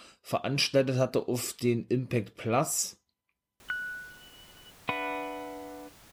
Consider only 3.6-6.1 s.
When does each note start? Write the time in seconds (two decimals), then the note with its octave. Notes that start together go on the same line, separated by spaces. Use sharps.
3.70 F#6
4.89 D4 B4 E5 F#5 B5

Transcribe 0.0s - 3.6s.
veranstaltet hatte auf den Impact Plus